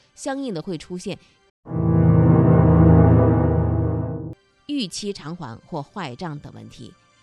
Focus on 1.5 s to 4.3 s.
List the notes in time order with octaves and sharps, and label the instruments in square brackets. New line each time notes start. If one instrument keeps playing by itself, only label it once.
[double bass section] E2 A2 C3 D#3 E3